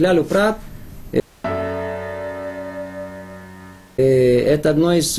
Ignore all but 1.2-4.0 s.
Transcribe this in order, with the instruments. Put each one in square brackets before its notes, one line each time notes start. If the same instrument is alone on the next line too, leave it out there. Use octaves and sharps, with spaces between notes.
[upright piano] F#2 [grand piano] A4 E5 [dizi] D5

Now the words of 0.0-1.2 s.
клялю прат, э,